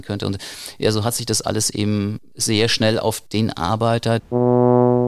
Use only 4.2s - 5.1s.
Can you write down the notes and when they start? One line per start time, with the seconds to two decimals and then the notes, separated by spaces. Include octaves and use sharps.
4.32 B2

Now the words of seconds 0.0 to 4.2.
könnte. Und ja, so hat sich das alles eben sehr schnell auf den Arbeiter,